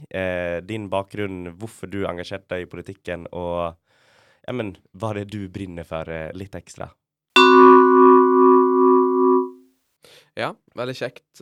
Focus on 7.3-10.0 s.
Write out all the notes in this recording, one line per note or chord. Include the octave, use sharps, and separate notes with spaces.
C4 F#4 B5 C#6 D6